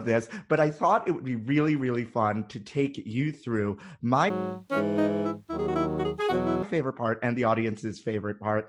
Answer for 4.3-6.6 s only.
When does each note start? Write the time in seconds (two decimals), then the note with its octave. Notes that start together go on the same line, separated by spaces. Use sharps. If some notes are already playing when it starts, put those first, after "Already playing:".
Already playing: G#2 F#3
4.71 G#2 E3 C#4
4.97 D#4
5.23 E4
5.50 D#2 D#3 F#3 E4
5.59 G#4
5.68 F#4
5.76 E4
5.97 F#4
6.02 G#4
6.18 G#4
6.28 E2 B2 F#3 F#4
6.44 E4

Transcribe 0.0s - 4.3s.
this, but I thought it would be really, really fun to take you through my